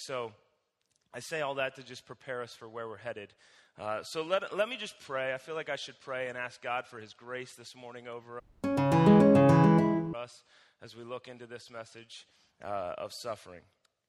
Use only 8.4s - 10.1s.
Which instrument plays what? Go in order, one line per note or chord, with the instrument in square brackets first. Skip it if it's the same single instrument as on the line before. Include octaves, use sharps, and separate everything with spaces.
[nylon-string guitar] C#4
C#3
E3
G#3
C#4
C#3
E3
G#3
E4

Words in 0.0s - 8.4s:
So, I say all that to just prepare us for where we're headed. Uh, so let, let me just pray. I feel like I should pray and ask God for His grace this morning over